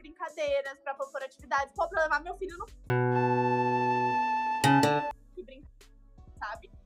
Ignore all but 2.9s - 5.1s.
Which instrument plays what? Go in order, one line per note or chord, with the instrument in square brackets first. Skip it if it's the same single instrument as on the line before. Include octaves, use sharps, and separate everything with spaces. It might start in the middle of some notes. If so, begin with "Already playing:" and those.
Already playing: [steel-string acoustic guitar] B2
[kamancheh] A5
[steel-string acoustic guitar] C#3 [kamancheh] A5
[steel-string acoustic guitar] D3